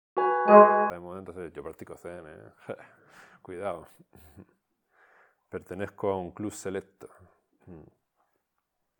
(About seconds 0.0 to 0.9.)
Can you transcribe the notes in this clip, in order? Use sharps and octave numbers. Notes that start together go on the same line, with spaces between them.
F#4 B4 G#5
G#3 F#4 B4 G#5